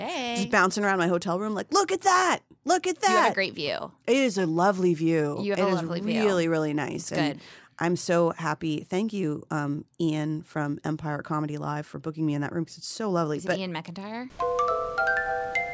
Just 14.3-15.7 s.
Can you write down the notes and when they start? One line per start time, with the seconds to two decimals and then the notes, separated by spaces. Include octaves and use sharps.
14.39 B4 F5 C6
14.59 D6
14.68 A4 C5 E5 E6
14.98 B4 E5 G5 F6
15.07 G6
15.17 A6
15.26 B4 E5 G5
15.55 C5 F5 C7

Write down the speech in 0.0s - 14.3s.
Hey. Just bouncing around my hotel room, like, look at that. Look at that. You have a great view. It is a lovely view. You have It a is lovely view. really, really nice. And good. I'm so happy. Thank you, um, Ian from Empire Comedy Live, for booking me in that room because it's so lovely. Is it but Ian McIntyre?